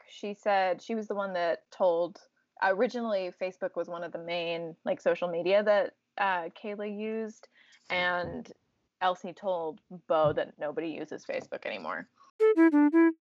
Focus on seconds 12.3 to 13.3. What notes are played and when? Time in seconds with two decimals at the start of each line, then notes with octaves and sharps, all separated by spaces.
12.40 A4
12.56 E4
12.72 D4
12.93 E4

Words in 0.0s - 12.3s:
She said she was the one that told. Originally, Facebook was one of the main like social media that uh, Kayla used, and Elsie told Bo that nobody uses Facebook anymore.